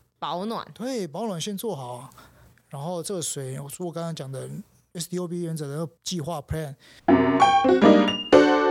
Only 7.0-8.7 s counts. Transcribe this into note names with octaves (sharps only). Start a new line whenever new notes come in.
F#2 C3
G5 C#6
C4 F#4
G3 G#3 A#3 D4 D#4
F7
D4 F#4 A4 C5